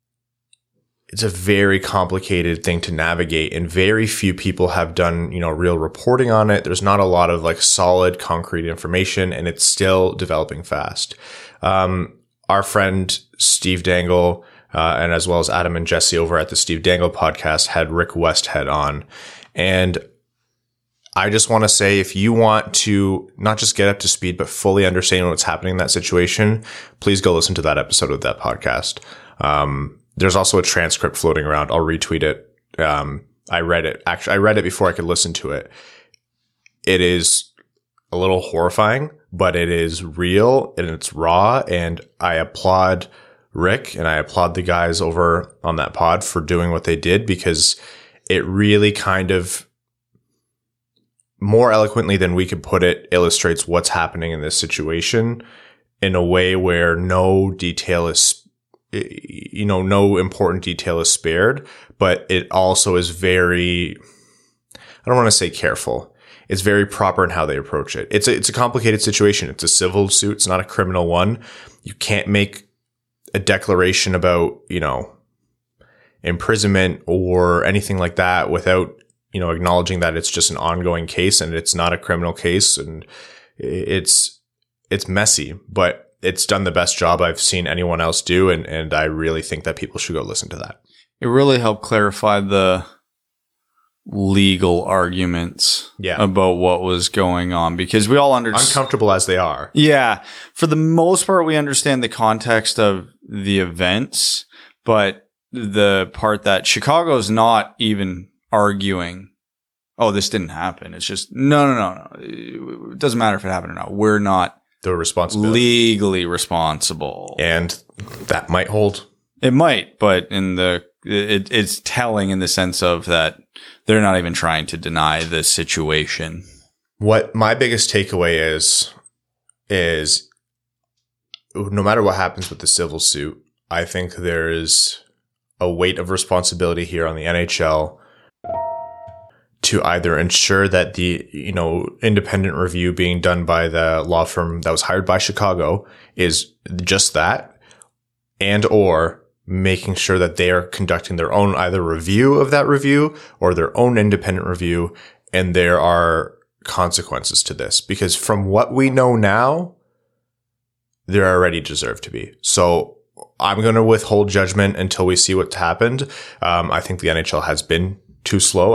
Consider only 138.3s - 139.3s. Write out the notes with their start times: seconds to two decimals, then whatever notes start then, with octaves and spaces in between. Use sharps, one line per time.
138.44 F5
138.49 E5
138.54 A#5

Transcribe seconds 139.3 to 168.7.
to either ensure that the you know independent review being done by the law firm that was hired by Chicago is just that and or making sure that they are conducting their own either review of that review or their own independent review and there are consequences to this. Because from what we know now there already deserve to be. So i'm going to withhold judgment until we see what's happened. Um, i think the nhl has been too slow.